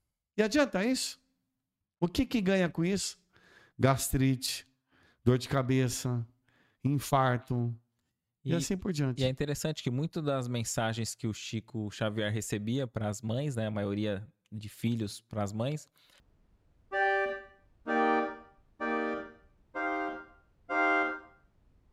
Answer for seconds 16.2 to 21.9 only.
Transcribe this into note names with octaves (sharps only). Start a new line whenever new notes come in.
G4 D5 G5
A#3 D#4 G4 D5 G5
A#3 D#4 G4 D5 G5
D#4 G4 C5 F5
D#4 G4 C5 F5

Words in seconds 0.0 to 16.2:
E adianta isso? O que que ganha com isso? Gastrite, dor de cabeça, infarto, e, e, assim por diante. E é interessante que muitas das mensagens que o Chico Xavier recebia para as mães, né, a maioria de filhos para as mães,